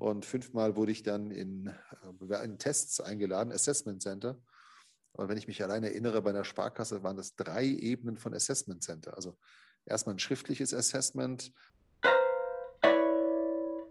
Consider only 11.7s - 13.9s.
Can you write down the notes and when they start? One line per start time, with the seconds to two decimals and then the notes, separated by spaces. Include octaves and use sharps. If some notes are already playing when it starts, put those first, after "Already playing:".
12.04 B4 C5 F5 A#5
12.84 E4 B4 C#5 D5 E5